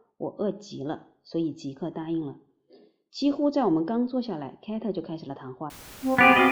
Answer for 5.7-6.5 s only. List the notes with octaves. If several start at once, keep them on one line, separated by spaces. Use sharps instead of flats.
C4
B3 C4 G4 G#4
F#4 D#5 F5